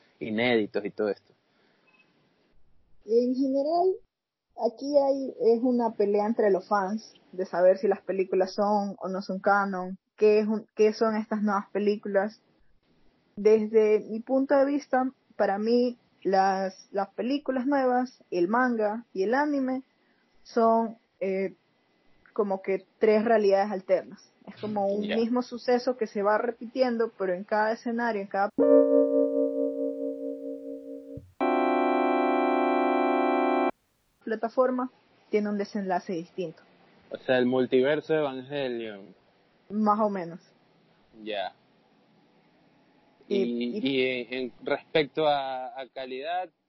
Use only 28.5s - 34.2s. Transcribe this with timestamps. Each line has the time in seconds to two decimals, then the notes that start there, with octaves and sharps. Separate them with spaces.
28.59 C#4 A#4 C5 D5
31.41 C4 D4 F4 F#4 E5 G5